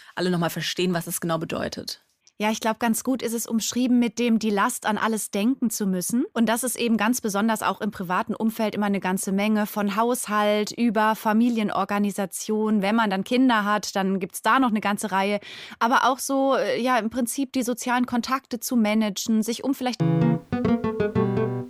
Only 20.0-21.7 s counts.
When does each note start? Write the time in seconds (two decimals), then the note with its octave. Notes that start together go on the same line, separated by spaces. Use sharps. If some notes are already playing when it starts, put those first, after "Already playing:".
Already playing: C#3 E3
20.21 A#3
20.53 B3
20.65 A3
20.68 A#3
20.84 A3
21.00 G#3
21.15 B2 G3 A3
21.37 A3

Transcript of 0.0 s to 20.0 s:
alle nochmal verstehen, was es genau bedeutet? Ja, ich glaube, ganz gut ist es umschrieben mit dem, die Last an alles denken zu müssen. Und das ist eben ganz besonders auch im privaten Umfeld immer eine ganze Menge von Haushalt über Familienorganisation. Wenn man dann Kinder hat, dann gibt's da noch eine ganze Reihe. Aber auch so, äh, ja, im Prinzip die sozialen Kontakte zu managen, sich um vielleicht